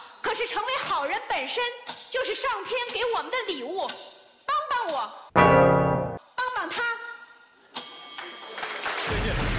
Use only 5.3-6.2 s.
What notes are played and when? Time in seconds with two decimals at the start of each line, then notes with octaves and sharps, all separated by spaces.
5.36 A#1 F2 C#3 B3 G4 E5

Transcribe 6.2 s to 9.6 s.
帮帮他。谢谢。